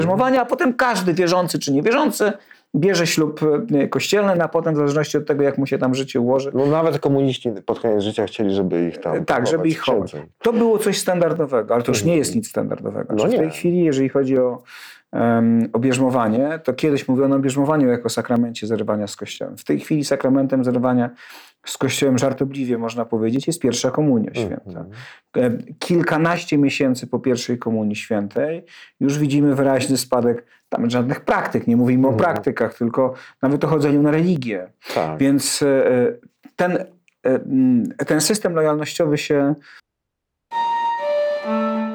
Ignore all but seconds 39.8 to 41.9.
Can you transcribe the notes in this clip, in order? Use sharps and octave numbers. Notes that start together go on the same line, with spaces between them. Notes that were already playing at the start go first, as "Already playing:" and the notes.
A#5
D5
A3